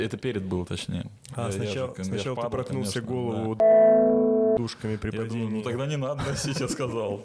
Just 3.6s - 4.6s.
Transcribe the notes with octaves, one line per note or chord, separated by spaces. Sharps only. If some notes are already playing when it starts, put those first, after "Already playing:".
Already playing: E3 A3
B2 B3
A2 E3
A2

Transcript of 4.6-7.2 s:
душками при Я думаю, ну тогда не надо носить, я сказал.